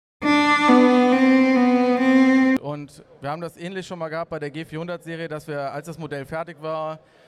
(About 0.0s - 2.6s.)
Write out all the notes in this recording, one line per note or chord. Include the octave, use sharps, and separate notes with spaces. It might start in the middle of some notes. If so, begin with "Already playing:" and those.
D4
B3
C4
B3
C4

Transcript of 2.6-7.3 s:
Und wir haben das ähnlich schon mal gehabt bei der G400-Serie, dass wir, als das Modell fertig war